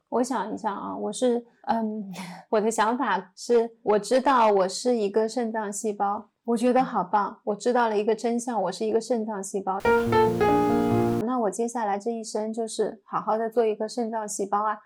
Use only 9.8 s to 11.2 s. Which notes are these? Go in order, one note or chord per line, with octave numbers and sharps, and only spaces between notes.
A#3 A#4
A#2
A4
F3
G#4
D4
A#3
A#2